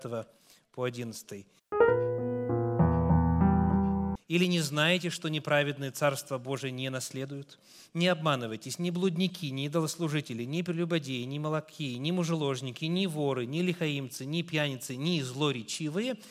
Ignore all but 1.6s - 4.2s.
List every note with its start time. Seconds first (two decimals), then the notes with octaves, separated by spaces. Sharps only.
1.72 G#4
1.80 A#4
1.88 A#2 B4
2.18 B3
2.49 A#2
2.79 E2
3.10 E2
3.41 G3
3.70 G3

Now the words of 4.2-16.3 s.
«Или не знаете, что неправедное Царство Божие не наследуют? Не обманывайтесь, ни блудники, ни идолослужители, ни прелюбодеи, ни молоки, ни мужеложники, ни воры, ни лихаимцы, ни пьяницы, ни злоречивые,